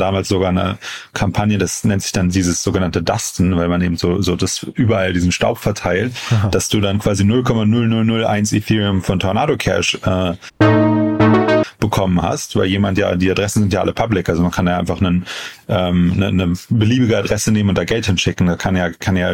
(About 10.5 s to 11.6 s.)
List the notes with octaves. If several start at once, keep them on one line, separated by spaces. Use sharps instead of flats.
A2 A3 D#4
A2 A3 D#4
F#4
D#4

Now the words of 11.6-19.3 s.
bekommen hast, weil jemand ja, die Adressen sind ja alle public, also man kann ja einfach einen, ähm, eine, eine beliebige Adresse nehmen und da Geld hinschicken, da kann ja, kann ja